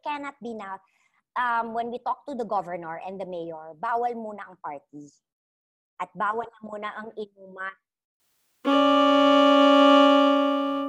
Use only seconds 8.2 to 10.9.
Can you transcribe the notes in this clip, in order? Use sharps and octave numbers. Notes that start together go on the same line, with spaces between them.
C#4 D5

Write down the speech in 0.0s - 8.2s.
cannot be na, um, when we talk to the governor and the mayor, bawal muna ang party. At bawal na muna ang inuman.